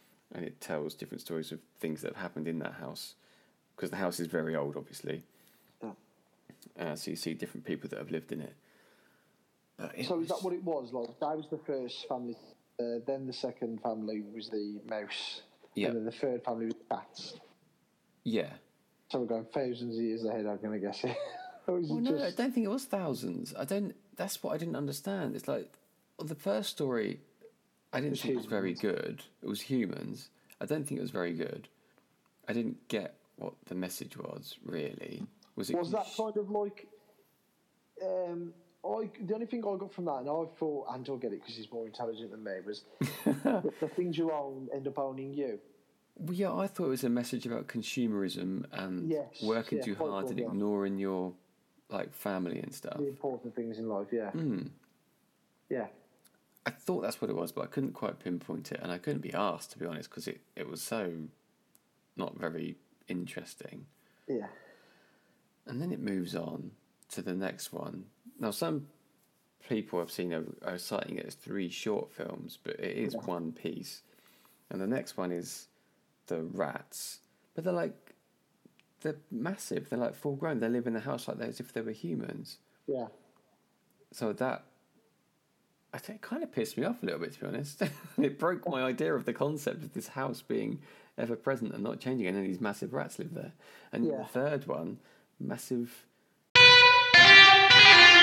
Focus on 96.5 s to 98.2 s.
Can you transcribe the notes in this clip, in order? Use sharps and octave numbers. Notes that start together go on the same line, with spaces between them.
B4
F4
G4
B4
G#4
G4
F4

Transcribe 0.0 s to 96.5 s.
and it tells different stories of things that have happened in that house. Because the house is very old, obviously. Yeah. Uh, so you see different people that have lived in it. It So is that what it was? Like that was the first family. Uh, then the second family was the mouse. Yeah. And then the third family was bats. Yeah. So we're going thousands of years ahead. I'm gonna guess it. Well, it no, I don't think it was thousands. I don't. That's what I didn't understand. It's like well, the first story. I didn't It's think it was very good. It was humans. I don't think it was very good. I didn't get what the message was really. Was it? Was that kind of like? Um, I the only thing I got from that, and I thought, and I'll get it because he's more intelligent than me, was the, the things you own end up owning you. Well, yeah, I thought it was a message about consumerism and Yes, working yeah, too hard and ignoring your like family and stuff. The important things in life, yeah, Hmm. yeah. I thought that's what it was, but I couldn't quite pinpoint it, and I couldn't be asked to be honest because it, it was so not very interesting. Yeah. And then it moves on to the next one. Now, some people I've seen are, are citing it as three short films, but it is Yeah. one piece. And the next one is the rats, but they're like they're massive. They're like full grown. They live in the house like that as if they were humans. Yeah. So that I think kind of pissed me off a little bit, to be honest. it broke my idea of the concept of this house being ever present and not changing, and then these massive rats live there. And Yeah. the third one, massive